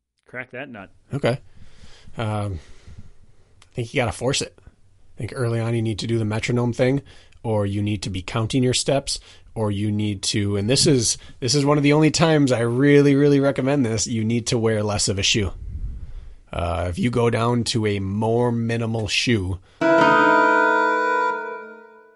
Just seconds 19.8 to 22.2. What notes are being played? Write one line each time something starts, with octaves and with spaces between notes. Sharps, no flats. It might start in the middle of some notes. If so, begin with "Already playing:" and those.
E4 A#4 B4
A3 D#4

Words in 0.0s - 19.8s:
Crack that nut. Okay. Um, I think you got to force it. I think early on you need to do the metronome thing, or you need to be counting your steps, or you need to. And this is this is one of the only times I really really recommend this. You need to wear less of a shoe. Uh, if you go down to a more minimal shoe,